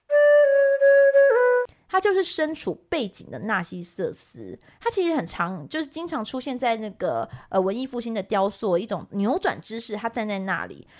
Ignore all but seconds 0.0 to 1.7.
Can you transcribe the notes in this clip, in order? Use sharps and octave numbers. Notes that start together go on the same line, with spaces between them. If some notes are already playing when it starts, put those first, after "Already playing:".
D5
C#5
C#5
C#5
A4
B4